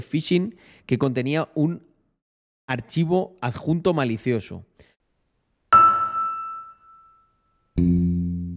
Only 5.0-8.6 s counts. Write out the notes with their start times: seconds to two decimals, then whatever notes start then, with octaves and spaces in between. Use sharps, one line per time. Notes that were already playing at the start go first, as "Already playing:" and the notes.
5.73 E6
7.78 F2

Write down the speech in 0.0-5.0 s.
phishing que contenía un archivo adjunto malicioso.